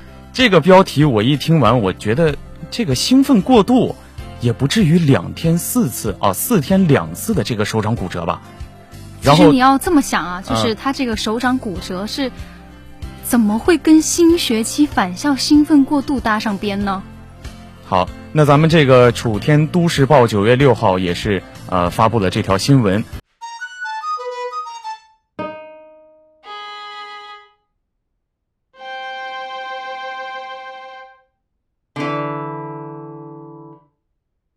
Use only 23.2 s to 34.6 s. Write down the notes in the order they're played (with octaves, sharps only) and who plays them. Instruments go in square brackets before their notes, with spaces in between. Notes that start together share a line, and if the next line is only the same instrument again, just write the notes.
[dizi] A#5
F#6
A5
D#6
B4
B4
D#6
A#5
A5
[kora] D#4
[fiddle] G#4 B5
[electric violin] C5 G5
[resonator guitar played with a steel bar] D3 E3